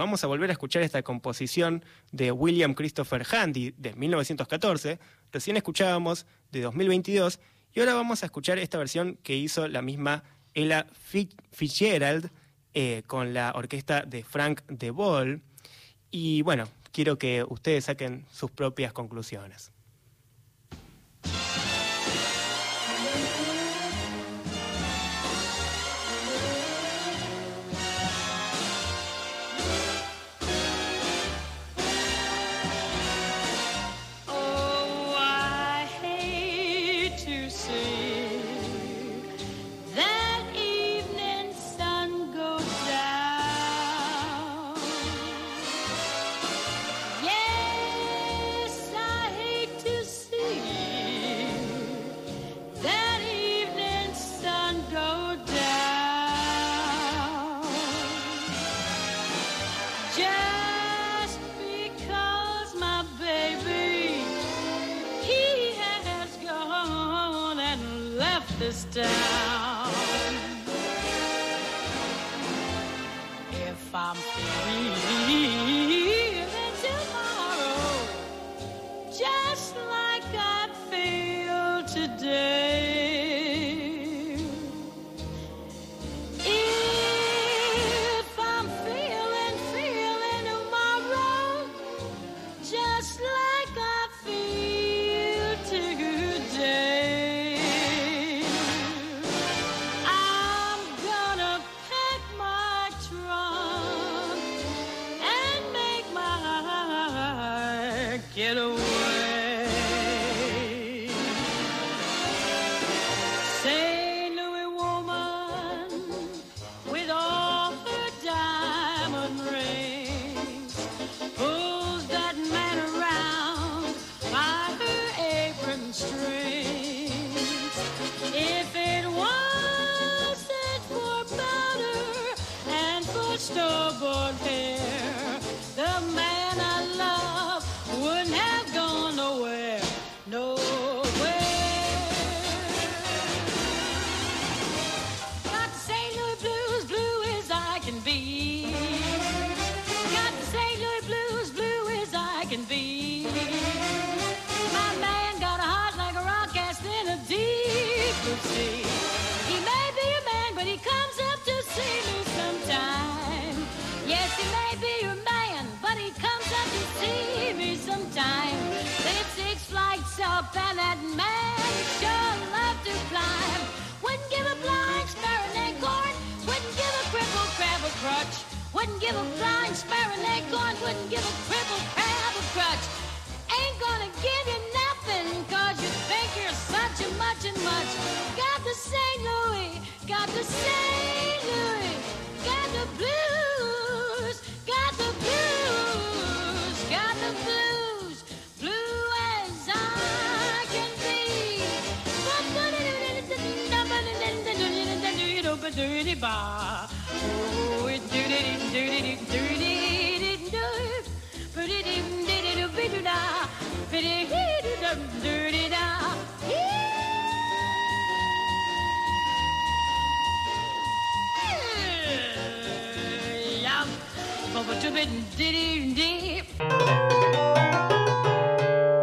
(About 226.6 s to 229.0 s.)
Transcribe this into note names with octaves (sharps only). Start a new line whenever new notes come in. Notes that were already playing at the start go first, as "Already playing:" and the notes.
Already playing: D#3
C5
B4
B2 C5
B4
B2
D4
B2 D#4
F4
B2 G#4
B4
D3 G#4
D3